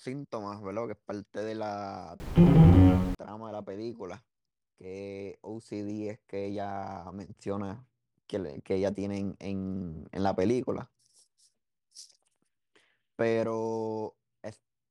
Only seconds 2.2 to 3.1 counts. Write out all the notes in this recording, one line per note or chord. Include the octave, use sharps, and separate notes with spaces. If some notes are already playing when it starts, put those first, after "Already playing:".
F3
C#3
E3
F2
F#2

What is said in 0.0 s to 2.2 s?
síntomas, ¿verdad? Que es parte de la